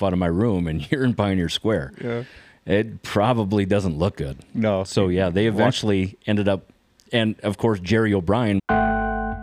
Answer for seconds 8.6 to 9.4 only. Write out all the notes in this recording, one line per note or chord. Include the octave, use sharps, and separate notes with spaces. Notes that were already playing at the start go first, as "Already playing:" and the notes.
G#1 A3 F#5 G5 C6 F#6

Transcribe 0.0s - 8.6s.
out of my room, and you're in Pioneer Square." Yeah. It probably doesn't look good. No. So yeah, they eventually ended up, and of course Jerry O'Brien